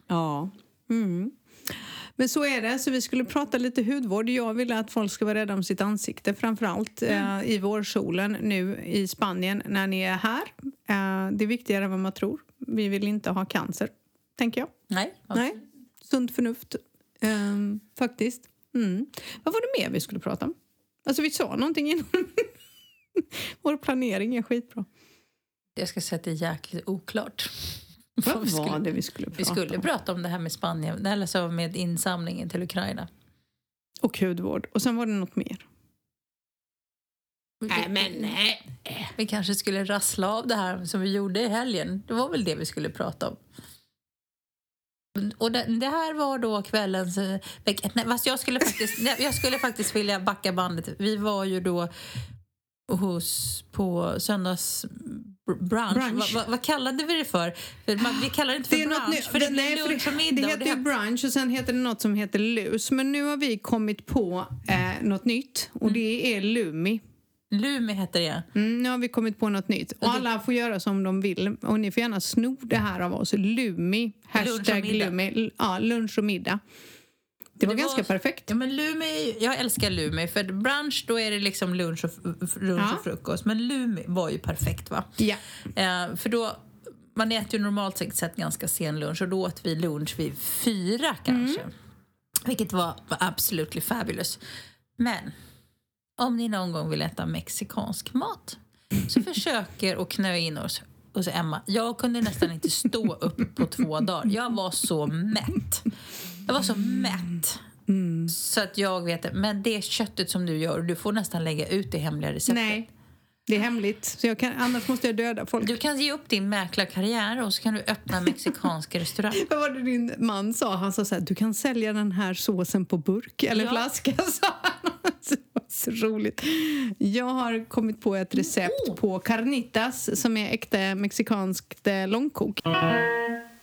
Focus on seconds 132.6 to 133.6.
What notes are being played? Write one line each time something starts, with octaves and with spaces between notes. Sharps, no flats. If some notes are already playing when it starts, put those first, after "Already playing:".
E3
F#4
E3
A#3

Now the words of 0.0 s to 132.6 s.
Ja. Mm. Men så är det. Så vi skulle prata lite hudvård. Jag vill att folk ska vara rädda om sitt ansikte framförallt Mm. eh, i vårsolen nu i Spanien när ni är här. Eh, det är viktigare än vad man tror. Vi vill inte ha cancer, tänker jag. Nej, Nej, sunt förnuft. Ehm, faktiskt. Mm. Vad var det mer vi skulle prata om? Alltså vi sa någonting innan. Vår planering är skitbra. Jag ska säga att det är jäkligt oklart. Vad vi var skulle, det vi skulle prata vi skulle om? prata om det här med Spanien, eller så med insamlingen till Ukraina. Och hudvård. Och sen var det något mer. Nej, men nej. Vi kanske skulle rassla av det här som vi gjorde i helgen. Det var väl det vi skulle prata om. Och det, det här var då kvällens... eh, Nej, fast jag skulle, faktiskt, nej, jag skulle faktiskt vilja backa bandet. Vi var ju då hos, på söndags brunch. Brunch. Vad, vad, vad kallade vi det för? för man, vi kallar det inte för brunch, nytt. för det Nej, blir lunch och det, middag. det heter ju brunch och sen heter det något som heter lus. Men nu har vi kommit på eh, något nytt och det är Lumi. Lumi heter det. Mm, nu har vi kommit på något nytt. Och det- alla får göra som de vill. Och ni får gärna sno det här av oss. Lumi. Hashtag middag. Lumi. Ja, lunch och middag. Det var Det ganska var- perfekt. Ja, men Lumi, jag älskar Lumi. För brunch då är det liksom lunch och, lunch Ja. och frukost. Men Lumi var ju perfekt va? Ja. Eh, för då, man äter ju normalt sett ganska sen lunch och då åt vi lunch vid fyra kanske. Mm. Vilket var, var absolutely fabulous. Men om ni någon gång vill äta mexikansk mat så försöker att knö in oss hos Emma. Jag kunde nästan inte stå upp på två dagar. Jag var så mätt. Jag var så mätt. Mm. Så att jag vet det. Men det köttet som du gör, du får nästan lägga ut det hemliga receptet. Nej, det är hemligt. Så jag kan, annars måste jag döda folk. Du kan ge upp din mäklarkarriär och så kan du öppna en mexikansk restaurang. Vad var det din man sa? Han sa så här, du kan sälja den här såsen på burk eller Ja. flaska, var så roligt. Jag har kommit på ett recept Oh. på carnitas som är äkta mexikanskt eh, långkok.